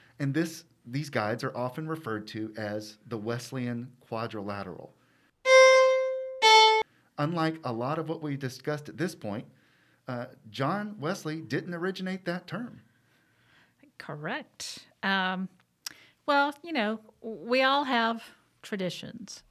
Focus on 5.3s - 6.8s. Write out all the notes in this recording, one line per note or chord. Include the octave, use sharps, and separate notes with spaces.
C5
A4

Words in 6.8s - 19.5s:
Unlike a lot of what we discussed at this point, uh, John Wesley didn't originate that term. Correct. Um, well, you know, we all have traditions.